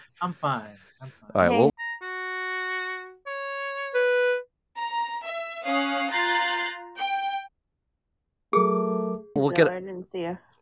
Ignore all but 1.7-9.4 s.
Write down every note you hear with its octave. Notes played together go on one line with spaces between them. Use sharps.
A#5
F#4
C#5
B4
A#5
E5
C#4 F5 D#6 F#6 C7
F4 A#5 F#6 G6 A6 C7
G5
F#3 A3 G#4 A#4 D6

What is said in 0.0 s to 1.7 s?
I'm fine. I'm fine. All right, hey, we'll